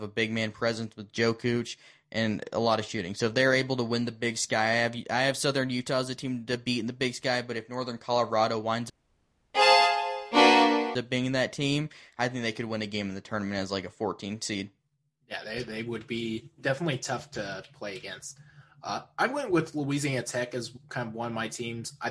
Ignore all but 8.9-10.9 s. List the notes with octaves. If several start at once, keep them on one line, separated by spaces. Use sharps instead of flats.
G#4 C5 F5 A5
A#3 D4 F#4 B4